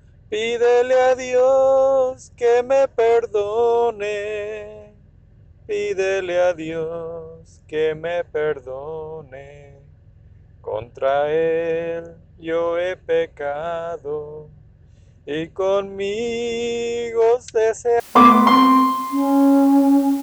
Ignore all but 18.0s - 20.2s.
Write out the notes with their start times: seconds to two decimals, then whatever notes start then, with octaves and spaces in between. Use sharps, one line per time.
18.15 A3 B3 C6 D6
18.47 C4 C6
19.12 C#4